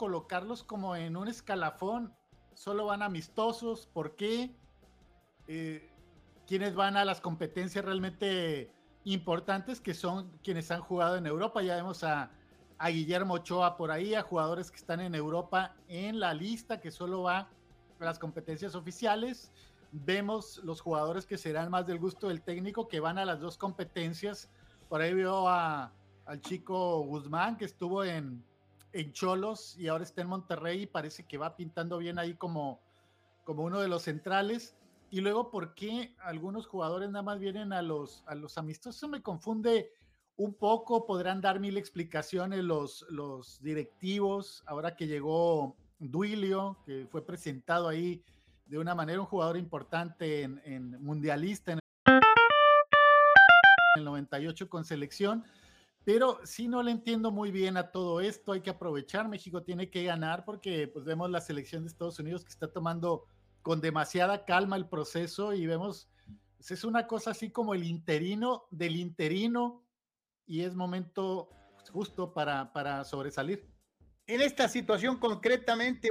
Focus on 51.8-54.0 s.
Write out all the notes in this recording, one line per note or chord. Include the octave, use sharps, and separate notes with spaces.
C4
A4
A#4
D5
D5
G5
F5
G5
F5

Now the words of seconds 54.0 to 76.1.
el 98 con selección. Pero sí no le entiendo muy bien a todo esto. Hay que aprovechar. México tiene que ganar porque pues vemos la selección de Estados Unidos que está tomando con demasiada calma el proceso y vemos es una cosa así como el interino del interino y es momento justo para, para sobresalir. En esta situación concretamente